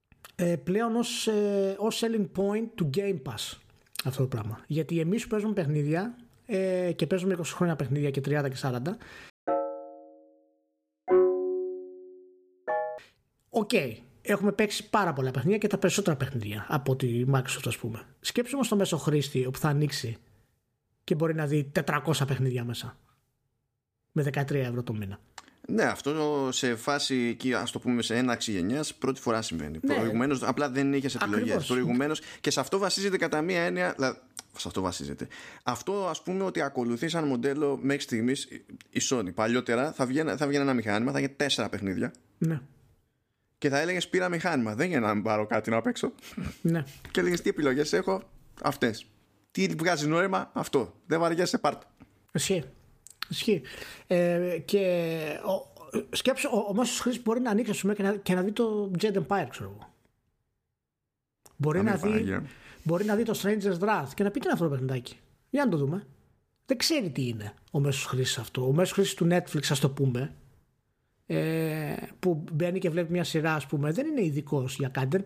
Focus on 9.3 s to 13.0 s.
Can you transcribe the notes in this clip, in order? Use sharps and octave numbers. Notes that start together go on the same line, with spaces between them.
D#4 A#4 C#5 F5
C#4 F#4 C#5 F#5
B4 D#5 G#5 C#6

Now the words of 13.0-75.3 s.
okay, έχουμε παίξει πάρα πολλά παιχνίδια και τα περισσότερα παιχνίδια από τη Microsoft ας πούμε. Σκέψου όμως το μέσο χρήστη όπου θα ανοίξει και μπορεί να δει 400 παιχνίδια μέσα με 13 ευρώ το μήνα. Ναι, αυτό σε φάση εκεί, ας το πούμε, σε έναξη γενιάς, πρώτη φορά συμβαίνει. Ναι. Προηγουμένως, απλά δεν είχε επιλογές. Προηγουμένως, και σε αυτό βασίζεται κατά μία έννοια. Σε αυτό βασίζεται. Αυτό ας πούμε ότι ακολουθεί σαν μοντέλο μέχρι στιγμής η Sony. Παλιότερα θα βγαίνει, θα βγαίνει ένα μηχάνημα, θα είχε τέσσερα παιχνίδια. Ναι. Και θα έλεγες πήρα μηχάνημα. Δεν για να πάρω κάτι να παίξω. Ναι. και έλεγες τι επιλογές έχω, αυτές. Τι βγάζει νόημα, αυτό. Δεν βαριέσαι, πάρτε. Εσύ. Ισχύει. Ε, και ο, σκέψου, ο, ο μέσος χρήστη μπορεί να ανοίξει πούμε, και, να, και να δει το Jet Empire, ξέρω εγώ. Μπορεί να, δει, μπορεί να δει το Stranger's Wrath και να πει τι είναι αυτό το παιχνιδάκι; Για να το δούμε. Δεν ξέρει τι είναι ο μέσος χρήστη αυτό. Ο μέσος χρήστη του Netflix, ας το πούμε, ε, που μπαίνει και βλέπει μια σειρά, ας πούμε, δεν είναι ειδικός για κάτι, δεν